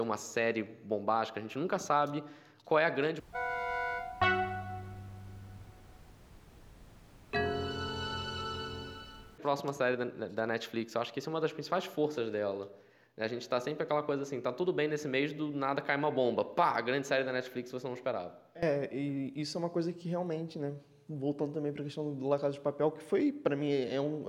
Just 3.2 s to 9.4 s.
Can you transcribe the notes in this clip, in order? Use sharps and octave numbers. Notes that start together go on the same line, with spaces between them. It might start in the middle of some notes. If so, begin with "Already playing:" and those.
B4 F5 F#5
G2 F#4 E5 F#5
F1 F#2 G#4 A4 F5 E6 F#6 G#6